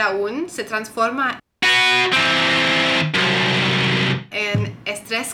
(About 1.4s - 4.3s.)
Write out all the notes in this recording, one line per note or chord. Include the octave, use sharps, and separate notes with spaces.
F#4 B4
E3 C4
C2 F#2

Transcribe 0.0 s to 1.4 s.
aún, se transforma